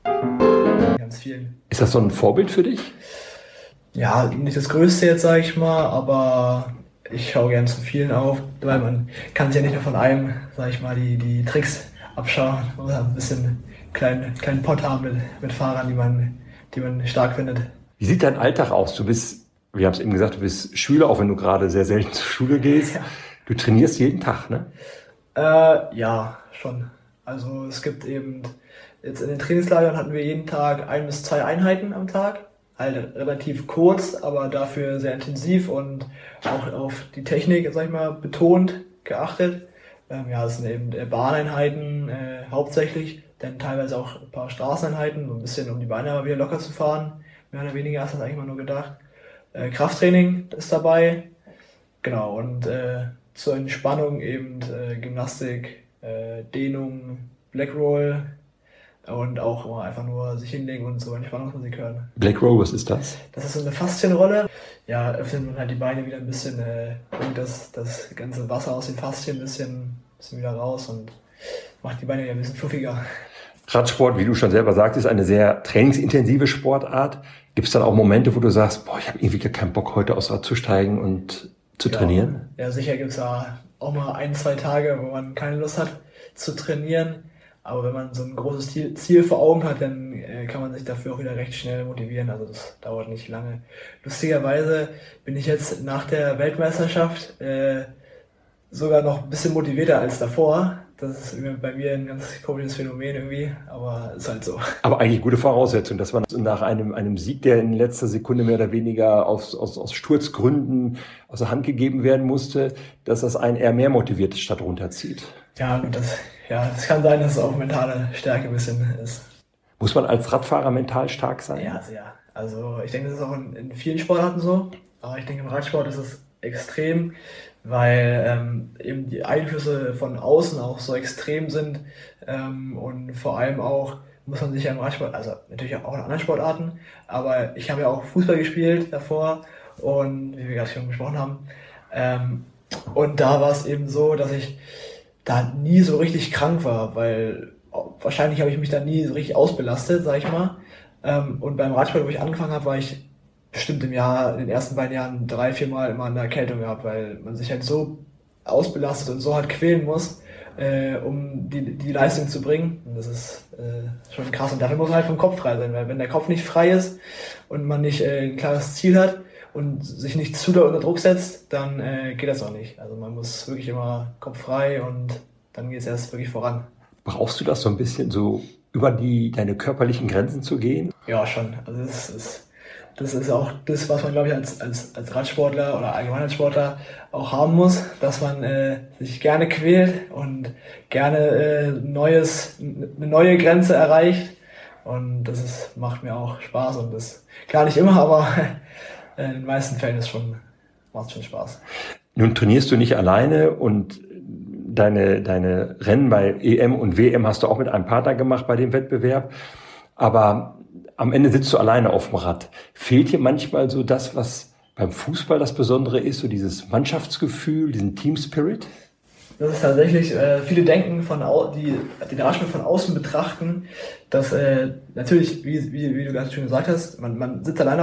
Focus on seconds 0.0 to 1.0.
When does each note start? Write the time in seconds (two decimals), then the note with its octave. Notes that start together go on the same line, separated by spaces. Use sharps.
0.05 G4 G#4 F5
0.22 B2
0.40 E2 G3 G#4 A4 C5
0.64 E3 G#3 B3
0.79 F#2 A#2 A#3 C4 C#4